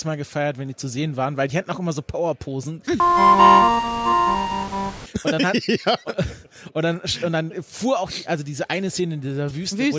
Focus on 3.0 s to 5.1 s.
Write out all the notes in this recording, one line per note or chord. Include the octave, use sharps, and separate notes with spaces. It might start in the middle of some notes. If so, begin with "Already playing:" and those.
Already playing: F4
G3 C6
F4 A#5
A#3
A#3
F4
G3
G3
G3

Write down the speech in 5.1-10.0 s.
und dann hat und dann und dann fuhr auch die, also diese eine Szene in dieser Wüste, wo